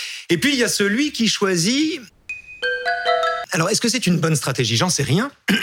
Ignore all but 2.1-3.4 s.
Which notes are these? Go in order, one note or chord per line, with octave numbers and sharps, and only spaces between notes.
D#7
B4 G6
F5 F#6 G#6
B4 E5 F5 E6
E6 G#6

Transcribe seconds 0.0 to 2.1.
Et puis il y a celui qui choisit.